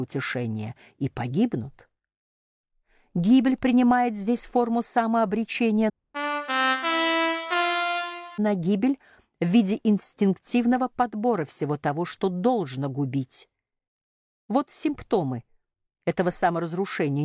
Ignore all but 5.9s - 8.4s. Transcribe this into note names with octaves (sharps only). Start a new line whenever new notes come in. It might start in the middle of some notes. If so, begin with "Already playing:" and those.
D4
C4
E4
F4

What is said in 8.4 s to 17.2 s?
на гибель в виде инстинктивного подбора всего того, что должно губить. Вот симптомы этого саморазрушения